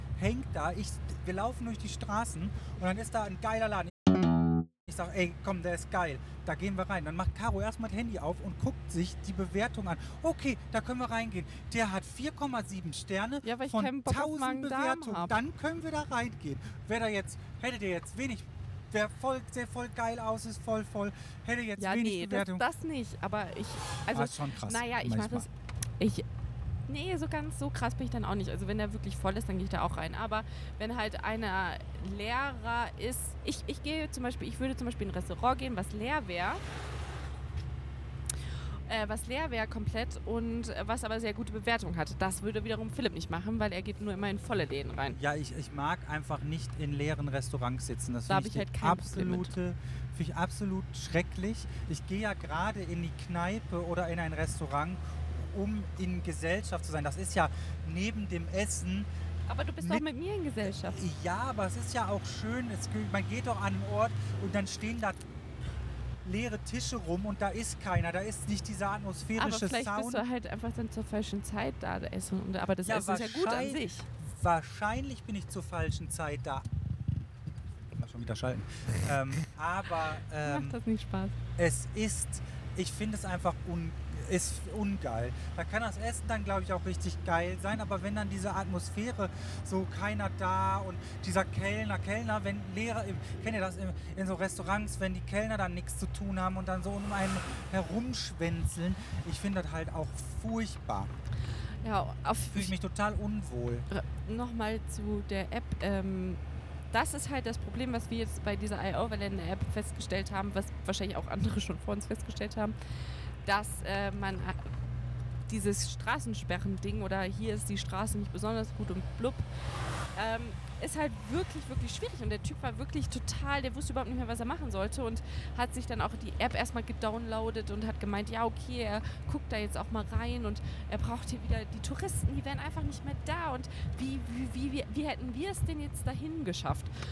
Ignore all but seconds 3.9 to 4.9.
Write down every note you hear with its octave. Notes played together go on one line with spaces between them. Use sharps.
F#2
F#3
E2